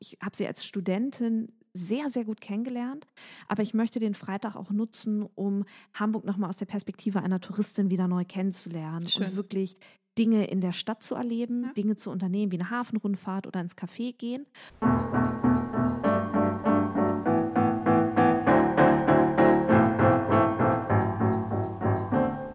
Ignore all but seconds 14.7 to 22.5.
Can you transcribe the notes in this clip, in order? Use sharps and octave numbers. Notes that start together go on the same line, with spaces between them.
E1 E2 B2 A3
E1 E2 B2 A3
E1 E2 B2 A3
E1 E2 B2 A3
G2 F#3 A3 D4
G2 F#3 A3 D4
G2 F#3 A3 D4
G2 F#3 A3 D4
A2 E3 B3
A2 E3 B3
A2 E3 B3
A2 E3 B3
D2 D3 F#3 C4 E4
D2 D3 F#3 C4 E4
D2 D3 F#3 C4 E4
D2 D3 F#3 C4 E4
B1 A2 E3 A3 C4
B1 A2 E3 A3 C4
B1 A2 E3 A3 C4
B1 A2 E3 A3 C4
A1 A2 F#3
A1 A2 F#3
A1 A2 F#3
A1 A2 F#3
E2 D3 A3 C4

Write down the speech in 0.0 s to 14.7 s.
Ich habe sie als Studentin sehr, sehr gut kennengelernt. Aber ich möchte den Freitag auch nutzen, um Hamburg nochmal aus der Perspektive einer Touristin wieder neu kennenzulernen Schön. und wirklich Dinge in der Stadt zu erleben, ja. Dinge zu unternehmen, wie eine Hafenrundfahrt oder ins Café gehen.